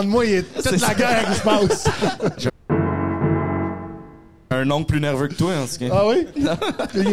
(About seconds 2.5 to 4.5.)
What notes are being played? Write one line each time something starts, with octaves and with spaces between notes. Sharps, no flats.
F#1 F#2 E3 A3
F#1 F#2 E3 A3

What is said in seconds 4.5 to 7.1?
un oncle plus nerveux que toi, en tout cas. Ah oui? Il